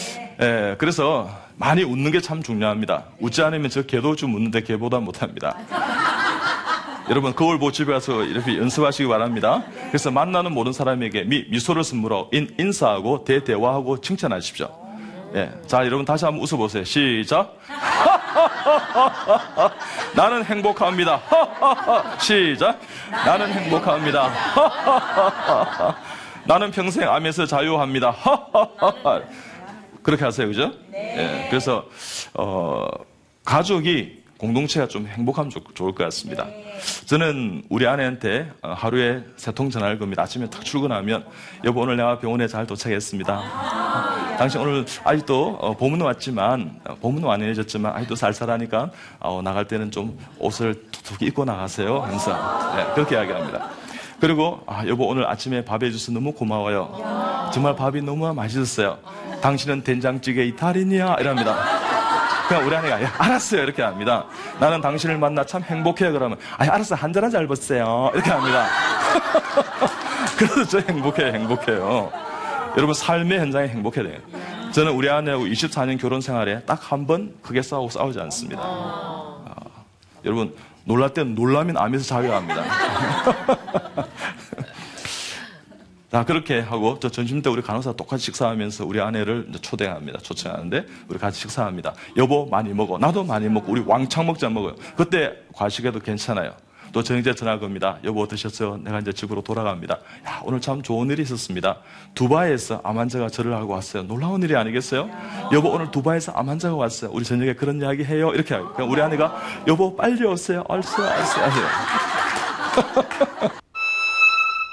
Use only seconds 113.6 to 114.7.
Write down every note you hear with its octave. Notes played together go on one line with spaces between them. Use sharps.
E6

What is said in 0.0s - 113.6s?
예, 그래서 많이 웃는 게 참 중요합니다. 웃지 않으면 저 개도 좀 웃는데 개보다 못합니다. 여러분 거울 보고 집에 가서 이렇게 연습하시기 바랍니다. 그래서 만나는 모든 사람에게 미, 미소를 선물하고 인, 인사하고 대대화하고 칭찬하십시오. 예. 자, 여러분 다시 한번 웃어보세요. 시작. 나는 행복합니다. 시작. 나는 행복합니다. 나는 평생 암에서 자유합니다. 그렇게 하세요. 그죠? 예. 그래서, 어, 가족이 공동체가 좀 행복하면 좋, 좋을 것 같습니다. 저는 우리 아내한테 어, 하루에 세 통 전화를 겁니다. 아침에 탁 출근하면 여보 오늘 내가 병원에 잘 도착했습니다. 당신 오늘 아직도 어, 봄은 왔지만 어, 봄은 완연해졌지만 아직도 쌀쌀하니까 어, 나갈 때는 좀 옷을 툭툭 입고 나가세요. 항상 네, 그렇게 이야기합니다. 그리고 아, 여보 오늘 아침에 밥 해줘서 너무 고마워요. 정말 밥이 너무 맛있었어요. 당신은 된장찌개 이탈이냐 이랍니다. 그냥 우리 아내가 야, 알았어요 이렇게 합니다. 나는 당신을 만나 참 행복해요 그러면 아 알았어 한잔한잘 벗어요 이렇게 합니다. 그래서 저 행복해요 행복해요. 여러분 삶의 현장에 행복해야 돼요. 저는 우리 아내하고 24년 결혼 생활에 딱 한 번 크게 싸우고 싸우지 않습니다. 아, 여러분 놀랄 때는 놀라면 암에서 자유합니다. 자, 그렇게 하고, 저 점심 때 우리 간호사 똑같이 식사하면서 우리 아내를 초대합니다. 초청하는데, 우리 같이 식사합니다. 여보, 많이 먹어. 나도 많이 먹고, 우리 왕창 먹자 먹어요. 그때 과식해도 괜찮아요. 또 저녁에 전화 겁니다. 여보, 드셨어요? 내가 이제 집으로 돌아갑니다. 야, 오늘 참 좋은 일이 있었습니다. 두바이에서 암 환자가 저를 알고 왔어요. 놀라운 일이 아니겠어요? 여보, 오늘 두바이에서 암 환자가 왔어요. 우리 저녁에 그런 이야기 해요. 이렇게 하고. 우리 아내가, 여보, 빨리 오세요. 얼쑤, 얼쑤 하세요.